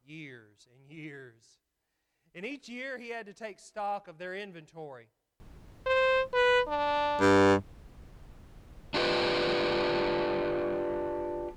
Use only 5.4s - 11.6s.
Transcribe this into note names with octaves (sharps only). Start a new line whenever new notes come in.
C5
B4
D4
G2
D4 F4 G4 B4 D#5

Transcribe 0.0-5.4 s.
years and years. And each year he had to take stock of their inventory.